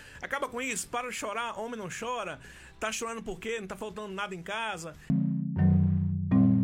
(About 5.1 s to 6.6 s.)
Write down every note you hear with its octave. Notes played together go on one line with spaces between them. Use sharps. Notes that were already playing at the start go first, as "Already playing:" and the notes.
Already playing: D3 F3 G#3 C4
F#2 D#3 F#3
A#2 G3 C4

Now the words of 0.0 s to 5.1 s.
Acaba com isso? Para de chorar homem não chora. Tá chorando por quê? Não tá faltando nada em casa?